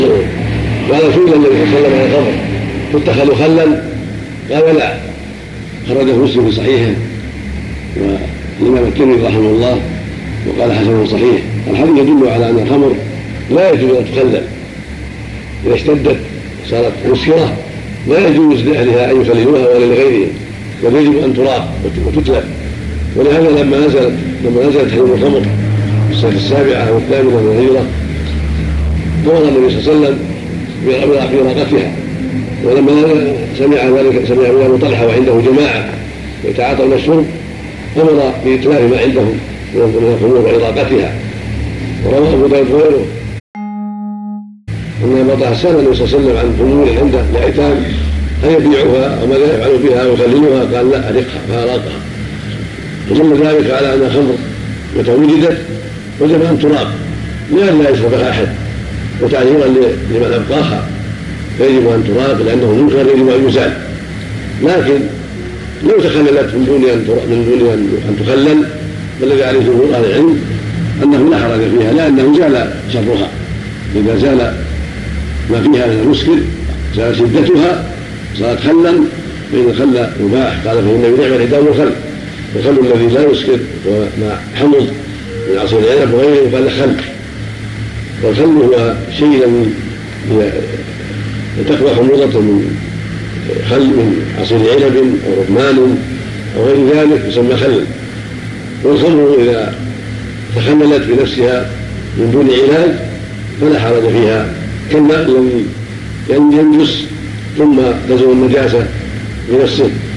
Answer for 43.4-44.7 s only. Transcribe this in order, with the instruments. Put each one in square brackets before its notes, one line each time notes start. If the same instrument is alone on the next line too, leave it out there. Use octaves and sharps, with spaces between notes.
[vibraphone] G#3